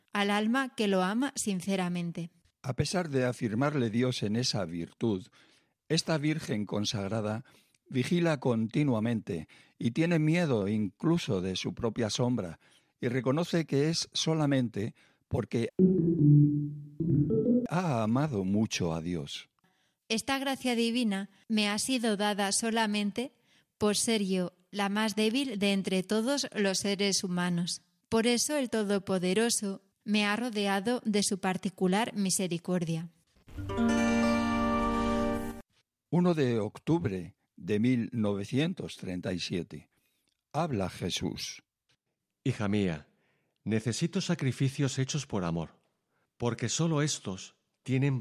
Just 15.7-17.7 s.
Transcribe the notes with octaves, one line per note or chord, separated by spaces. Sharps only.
F#3
E3
D3
E3
C3
D3
A3
B3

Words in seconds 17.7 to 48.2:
ha amado mucho a Dios. Esta gracia divina me ha sido dada solamente por ser yo la más débil de entre todos los seres humanos. Por eso el Todopoderoso me ha rodeado de su particular misericordia. 1 de octubre de 1937. Habla Jesús. Hija mía, necesito sacrificios hechos por amor, porque sólo estos tienen